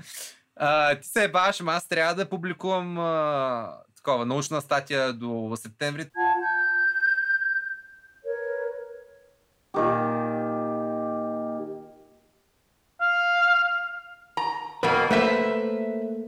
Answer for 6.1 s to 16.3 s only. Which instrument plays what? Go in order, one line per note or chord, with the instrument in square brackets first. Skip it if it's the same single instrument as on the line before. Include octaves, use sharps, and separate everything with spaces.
[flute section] F4 F#5 A5 G#6
G6
A#4 B4 C#5
[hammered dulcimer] A#2 D#3 G4
[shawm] F5
[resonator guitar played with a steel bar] A#5
[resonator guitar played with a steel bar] F2 B2 A#3 [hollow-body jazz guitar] B4
[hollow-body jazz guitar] A3 A#3 [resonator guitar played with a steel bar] B4 C5 E5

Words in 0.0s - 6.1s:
А, ти се баш, ама аз трябва да публикувам а, такова научна статия до септември,